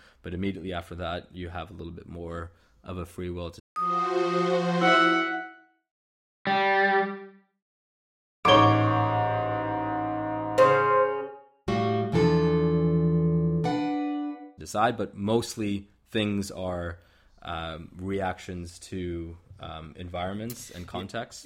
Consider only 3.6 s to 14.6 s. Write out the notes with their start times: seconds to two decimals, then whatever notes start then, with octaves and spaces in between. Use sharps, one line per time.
3.76 F3 F#4 C5 D#6
4.81 E4 E5 F#5
6.47 G3
8.45 A1 G#2 C#5 D6 G7
10.58 C#3 C#4 C5
11.68 A2 G3 F#4 F5
12.12 E2 E3 F3 D4 A4
13.64 D4 B4 F#5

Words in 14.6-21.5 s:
decide but mostly things are um, reactions to um, environments and contexts.